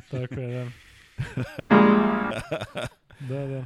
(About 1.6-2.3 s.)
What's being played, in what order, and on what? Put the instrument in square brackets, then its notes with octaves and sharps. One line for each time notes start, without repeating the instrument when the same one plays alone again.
[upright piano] A#1 A#2 G3 A#3 [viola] G#3